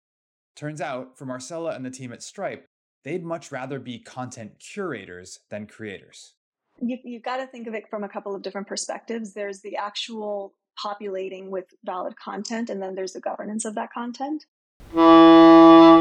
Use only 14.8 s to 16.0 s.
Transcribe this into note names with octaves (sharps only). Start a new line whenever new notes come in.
E3